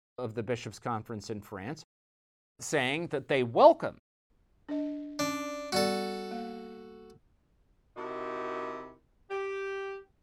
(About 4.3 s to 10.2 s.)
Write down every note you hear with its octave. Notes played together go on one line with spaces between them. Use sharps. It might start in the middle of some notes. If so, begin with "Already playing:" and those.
D4 D#5
C#4 D4 D5
G3 B3 F#4 A4 D5
A#3
C3 D#4 E4 F#4 A#4
G4